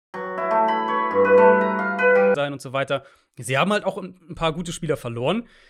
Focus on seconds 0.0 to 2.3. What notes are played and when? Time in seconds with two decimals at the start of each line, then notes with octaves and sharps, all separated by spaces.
0.14 F#3
0.38 E4
0.51 A3
0.68 B5
0.88 C#5
1.11 G2
1.24 B4
1.38 A3
1.61 A#5
1.79 F5
1.98 B4
2.15 G3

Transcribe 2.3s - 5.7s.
sein und so weiter. Sie haben halt auch ein paar gute Spieler verloren.